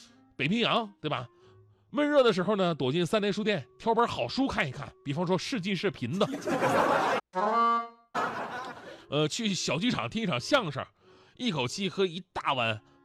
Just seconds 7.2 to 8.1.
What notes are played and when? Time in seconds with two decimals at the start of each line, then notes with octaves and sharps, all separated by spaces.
7.35 F#3
7.40 G#3
7.45 A3
7.51 A#3